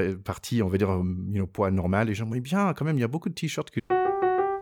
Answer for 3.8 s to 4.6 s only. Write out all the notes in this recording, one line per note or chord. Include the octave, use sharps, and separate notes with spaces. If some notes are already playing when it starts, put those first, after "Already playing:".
F#4
G4
F#4
G4